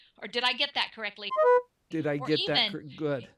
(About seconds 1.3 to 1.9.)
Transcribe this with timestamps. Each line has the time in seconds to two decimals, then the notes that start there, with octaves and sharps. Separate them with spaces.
1.31 C6
1.38 D#5
1.44 B4